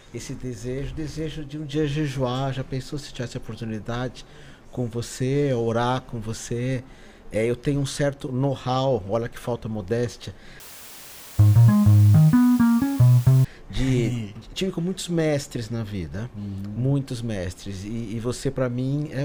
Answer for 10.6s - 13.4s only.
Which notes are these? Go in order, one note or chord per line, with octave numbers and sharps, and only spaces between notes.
G#2
A#2
G#3
G#2
D#3
B3
A#3
C#4
B2
C3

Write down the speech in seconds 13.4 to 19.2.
de tive com muitos mestres na vida, muitos mestres, e, e você para mim é